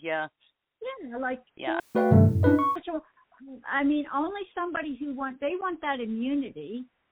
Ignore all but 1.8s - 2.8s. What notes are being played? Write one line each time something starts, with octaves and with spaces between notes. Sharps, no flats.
A3 F#4 B4 D5 F5 G5
G2 C3 D#3 G3 A3
F#2 A2
C#4 D4 E4 B4 D#5
C#6